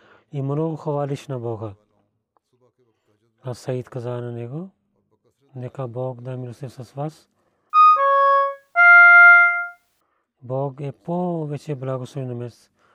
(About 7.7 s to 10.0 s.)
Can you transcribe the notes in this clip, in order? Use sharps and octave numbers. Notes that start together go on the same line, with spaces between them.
D#6
C#5
F5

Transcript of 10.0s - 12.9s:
Бог е повече благословен на мен